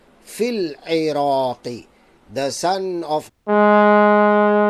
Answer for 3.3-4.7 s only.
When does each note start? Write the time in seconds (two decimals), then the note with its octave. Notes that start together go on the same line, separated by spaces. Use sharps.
3.49 G#3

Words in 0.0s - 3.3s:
fil Iraqi. The son of